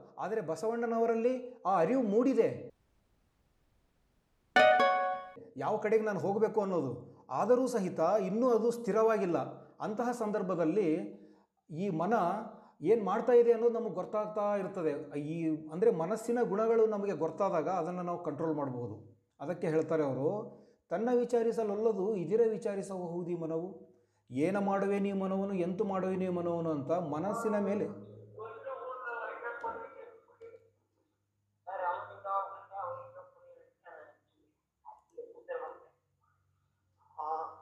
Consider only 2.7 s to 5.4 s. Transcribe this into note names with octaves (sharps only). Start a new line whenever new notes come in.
D5 D#5 F#5
C#5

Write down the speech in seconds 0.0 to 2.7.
ಆದರೆ ಬಸವಣ್ಣನವರಲ್ಲಿ ಆ ಅರಿವು ಮೂಡಿದೆ.